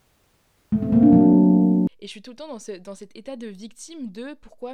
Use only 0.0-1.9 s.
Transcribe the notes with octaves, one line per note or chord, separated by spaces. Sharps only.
A3
C4
A#3
D4
F#3